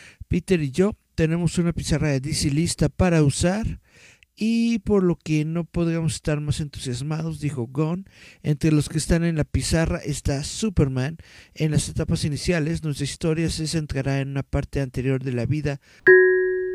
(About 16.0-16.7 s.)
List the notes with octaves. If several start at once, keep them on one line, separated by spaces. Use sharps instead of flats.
F#4 G#6 A#6